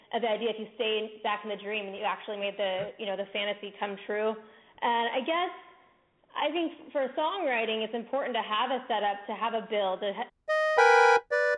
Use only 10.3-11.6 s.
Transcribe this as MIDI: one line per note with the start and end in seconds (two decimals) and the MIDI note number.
10.49 10.77 75
10.77 11.16 70
10.77 11.16 71
10.77 11.16 79
10.77 11.16 80
10.77 11.16 83
11.31 11.54 71
11.31 11.54 74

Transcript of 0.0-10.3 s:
uh, The idea if you stay back in the dream and you actually made the you know the fantasy come true. And I guess I think for songwriting, it's important to have a setup, to have a build, to,